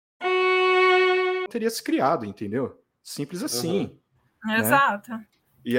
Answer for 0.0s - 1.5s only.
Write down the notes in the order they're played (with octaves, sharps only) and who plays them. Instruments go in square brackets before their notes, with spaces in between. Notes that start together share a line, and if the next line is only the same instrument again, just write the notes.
[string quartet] F#4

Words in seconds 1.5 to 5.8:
teria se criado, entendeu? Simples assim. Uhum. Né? Exato. E